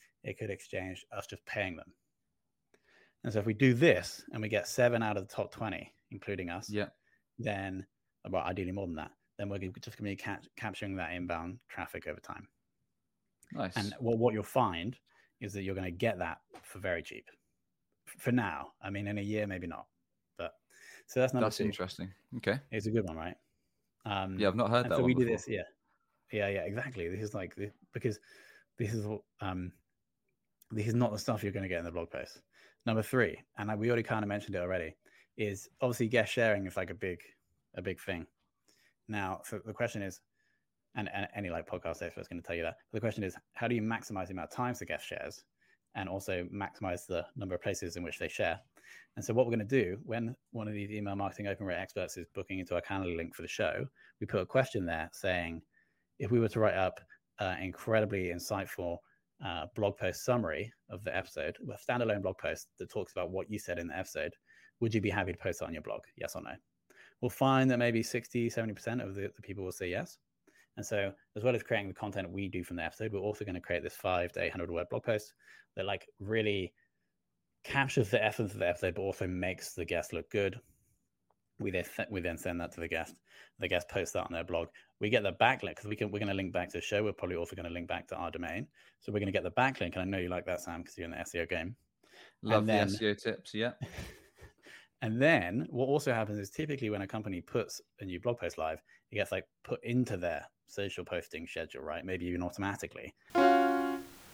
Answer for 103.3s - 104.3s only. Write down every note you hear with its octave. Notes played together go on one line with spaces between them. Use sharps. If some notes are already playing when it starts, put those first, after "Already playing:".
C#4 F4 F#4 F5